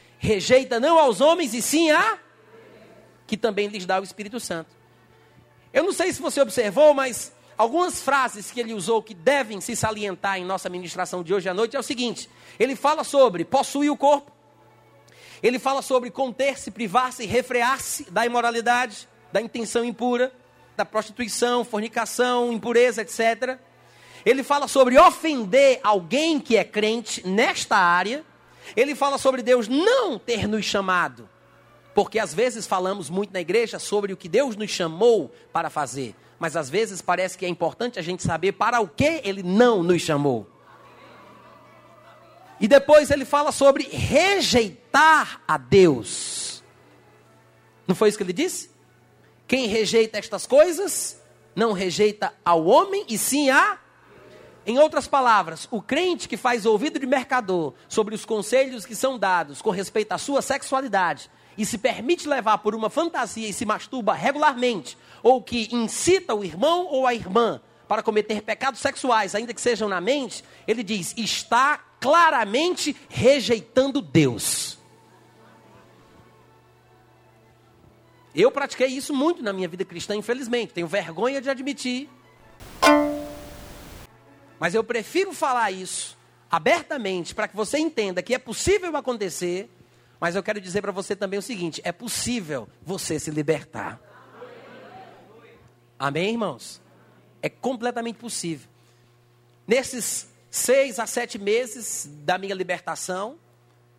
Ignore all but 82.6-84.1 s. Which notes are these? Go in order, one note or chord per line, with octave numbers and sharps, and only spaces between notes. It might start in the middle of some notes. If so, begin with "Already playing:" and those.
D4 E5 F5 C6